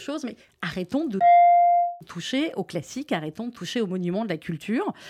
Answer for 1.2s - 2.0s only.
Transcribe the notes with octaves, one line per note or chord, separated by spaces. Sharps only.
F5